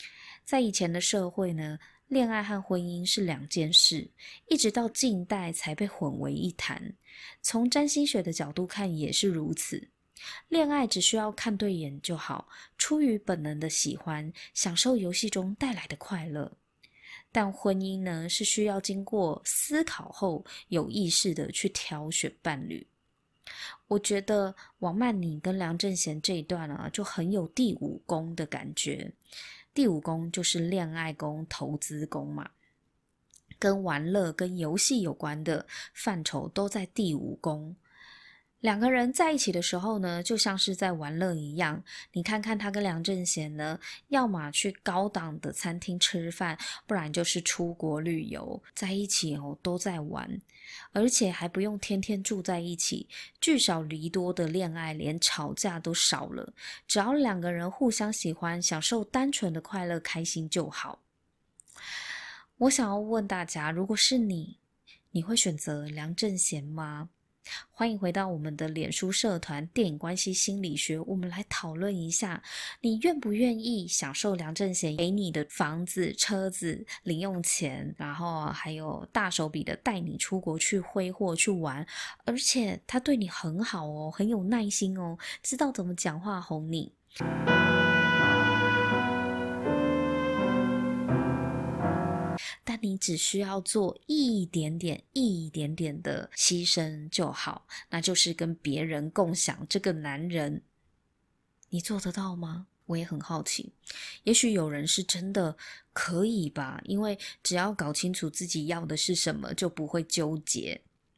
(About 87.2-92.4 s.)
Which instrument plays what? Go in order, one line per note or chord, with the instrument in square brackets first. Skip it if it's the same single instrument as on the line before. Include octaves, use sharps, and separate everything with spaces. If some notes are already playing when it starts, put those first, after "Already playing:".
Already playing: [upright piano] D2 C3 E3
[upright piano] F#1 F#2 E3 [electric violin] B4
[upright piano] A1 G2 E3
F#2 F#3 B3 F#4
[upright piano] E2 D3 A3 D4 [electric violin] C5
[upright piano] B2 G3 B3
E1 D2 C3 E3
G1 F#2 E3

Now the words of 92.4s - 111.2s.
但你只需要做一点点、一点点的牺牲就好，那就是跟别人共享这个男人。你做得到吗？我也很好奇。也许有人是真的可以吧，因为只要搞清楚自己要的是什么，就不会纠结。